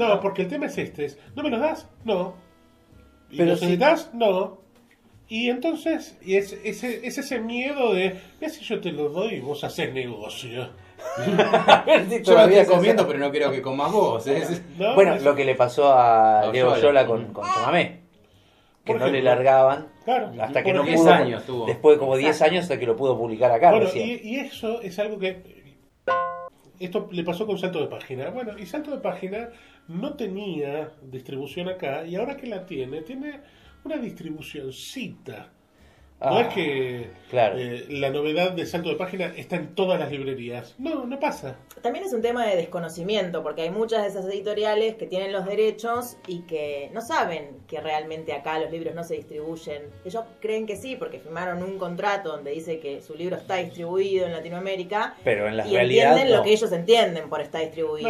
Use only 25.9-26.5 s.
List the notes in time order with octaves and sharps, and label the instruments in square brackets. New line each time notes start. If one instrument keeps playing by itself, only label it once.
[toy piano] C5 F5 C6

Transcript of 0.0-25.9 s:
No, porque el tema es este. es, ¿No me los das? No. ¿Y Pero los si- editas? No. Y entonces, y es, ese, es ese miedo de, ¿qué si yo te lo doy y vos haces negocio? Yo lo estoy comiendo, pero no quiero que comas vos. ¿No? Bueno, lo que le pasó a A Leo. Yola con, con Tomamé. Que no le largaban Claro. hasta que no pudo. 10 años tuvo. Después de como 10 Exacto. años hasta que lo pudo publicar acá Bueno, y, y eso es algo que.